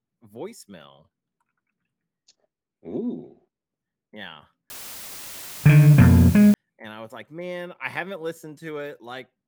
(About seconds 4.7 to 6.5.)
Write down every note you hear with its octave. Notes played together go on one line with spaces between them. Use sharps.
D3 D#3
F2 B2 A#3
G#3